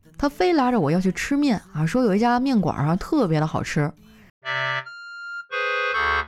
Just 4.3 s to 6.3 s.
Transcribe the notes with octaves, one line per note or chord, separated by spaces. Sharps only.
C3 D5 E5
F6
G#4 B4 C5 C#6
D2 G#4 A4 C#6 G6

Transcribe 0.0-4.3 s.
他非拉着我要去吃面啊，说有一家面馆啊特别的好吃，